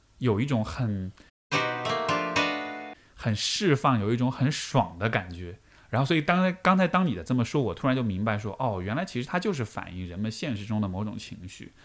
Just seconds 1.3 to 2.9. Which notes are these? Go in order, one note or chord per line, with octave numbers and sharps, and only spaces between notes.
B2 D#4 F#4 G4 B4 C5
A3 A#3
F3 D4 F4 G4
D4 F#4 B4 D#5 F5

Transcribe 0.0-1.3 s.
有一种很